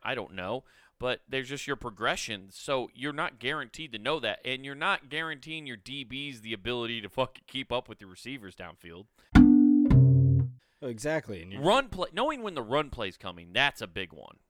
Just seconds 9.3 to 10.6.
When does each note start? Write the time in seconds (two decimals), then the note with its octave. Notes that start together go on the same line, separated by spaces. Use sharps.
9.35 B3 D4
9.90 F#2 C3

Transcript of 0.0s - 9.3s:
I don't know, but there's just your progression. So you're not guaranteed to know that, and you're not guaranteeing your DBs the ability to fucking keep up with the receivers downfield.